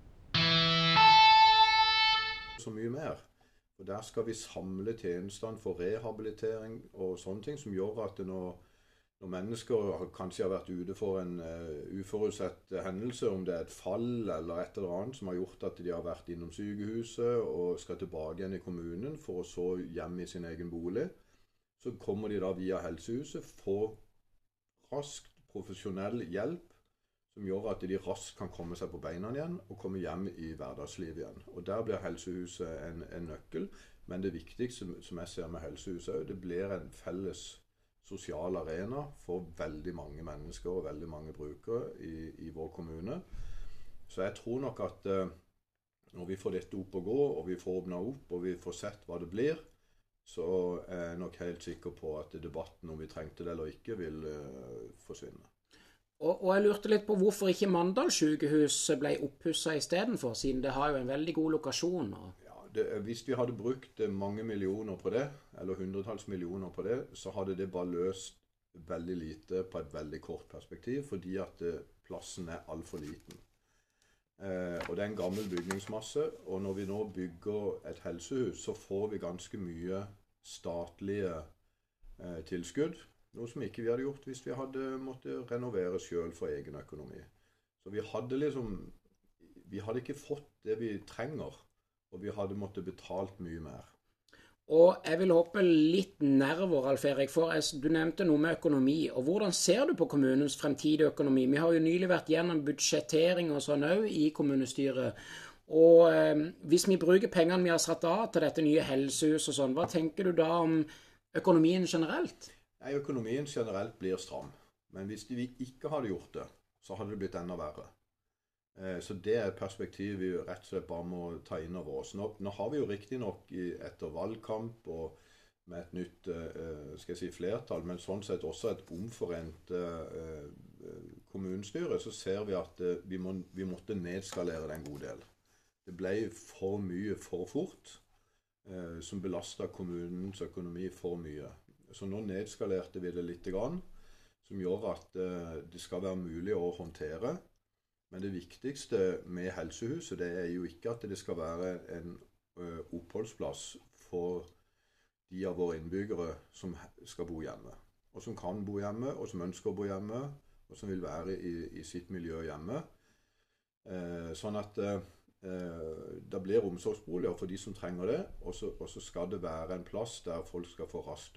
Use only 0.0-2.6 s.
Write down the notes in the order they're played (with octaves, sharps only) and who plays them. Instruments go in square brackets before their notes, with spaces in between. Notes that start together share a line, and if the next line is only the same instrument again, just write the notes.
[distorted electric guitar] E3 E4
[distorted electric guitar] A4 [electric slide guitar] A5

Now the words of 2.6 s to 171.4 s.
så mye mer. For Der skal vi samle tjenestene for rehabilitering og sånne ting, som gjør at når, når mennesker kanskje har vært ute for en uh, uforutsett hendelse, om det er et fall eller et eller annet som har gjort at de har vært innom sykehuset og skal tilbake igjen i kommunen for å så hjem i sin egen bolig, så kommer de da via helsehuset, får raskt profesjonell hjelp som gjør at de raskt kan komme seg på beina igjen og komme hjem i hverdagslivet igjen. Og Der blir helsehuset en, en nøkkel. Men det viktigste som jeg ser med helsehuset òg, det blir en felles sosial arena for veldig mange mennesker og veldig mange brukere i, i vår kommune. Så jeg tror nok at eh, når vi får dette opp og gå, og vi får åpna opp og vi får sett hva det blir, så er jeg nok helt sikker på at debatten om vi trengte det eller ikke, vil eh, forsvinne. Og, og, jeg lurte litt på hvorfor ikke Mandal sykehus ble oppussa istedenfor, siden det har jo en veldig god lokasjon. Og... Det, hvis vi hadde brukt mange millioner på det, eller hundretalls millioner på det, så hadde det bare løst veldig lite på et veldig kort perspektiv, fordi at eh, plassen er altfor liten. Eh, og det er en gammel bygningsmasse. Og når vi nå bygger et helsehus, så får vi ganske mye statlige eh, tilskudd. Noe som ikke vi hadde gjort hvis vi hadde måttet renovere sjøl for egen økonomi. Så vi hadde liksom Vi hadde ikke fått det vi trenger, og vi hadde måttet betalt mye mer. Og jeg vil hoppe litt nerver, Alf Erik, for du nevnte noe med økonomi. og Hvordan ser du på kommunens fremtidige økonomi? Vi har jo nylig vært gjennom budsjettering og sånn òg i kommunestyret. Og eh, hvis vi bruker pengene vi har satt av til dette nye helsehuset og sånn, hva tenker du da om økonomien generelt? Nei, Økonomien generelt blir stram. Men hvis vi ikke hadde gjort det, så hadde det blitt enda verre. Eh, så det er et perspektiv vi rett og slett bare må ta inn over oss. Nå, nå har vi jo riktignok etter valgkamp og med et nytt eh, skal jeg si, flertall, men sånn sett også et omforent eh, kommunestyre, så ser vi at vi, må, vi måtte nedskalere det en god del. Det ble for mye for fort, som belasta kommunens økonomi for mye. Så nå nedskalerte vi det litt, som gjør at det skal være mulig å håndtere. Men det viktigste med helsehuset det er jo ikke at det skal være en eh, oppholdsplass for de av våre innbyggere som skal bo hjemme. Og som kan bo hjemme, og som ønsker å bo hjemme, og som vil være i, i sitt miljø hjemme. Eh, sånn at eh, Eh, det blir omsorgsboliger for de som trenger det. Og så skal det være en plass der folk skal få rast